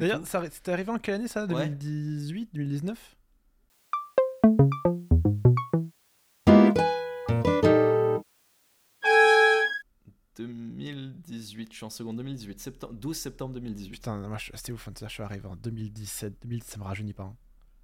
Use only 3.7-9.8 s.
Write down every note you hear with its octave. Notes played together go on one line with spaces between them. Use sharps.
D6
C5
A3
C#3
D6
F3
E2
G#2
B2
C#6
E3
G#3 A#3 B3 E4 F4 G4
B4 G#5
A#2
D4 B4
A#2 G3 D#4 A4
A4 G5 G#5 G#6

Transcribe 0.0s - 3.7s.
D'ailleurs, c'était arrivé en quelle année ça? Ouais. 2018 2019